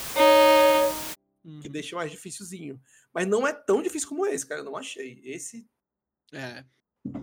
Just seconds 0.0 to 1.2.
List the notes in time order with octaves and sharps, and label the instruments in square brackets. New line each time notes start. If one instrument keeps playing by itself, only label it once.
[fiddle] D#4 [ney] C#5